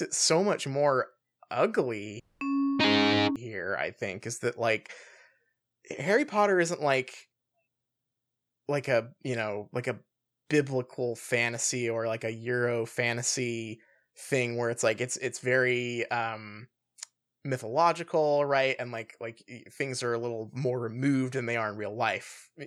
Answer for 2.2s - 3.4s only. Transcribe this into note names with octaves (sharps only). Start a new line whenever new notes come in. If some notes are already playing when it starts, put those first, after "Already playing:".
C#4
D#4 G#4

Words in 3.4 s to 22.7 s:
here, I think, is that like Harry Potter isn't like like a you know like a biblical fantasy or like a Euro fantasy thing where it's like it's it's very um mythological right? And like like things are a little more removed than they are in real life.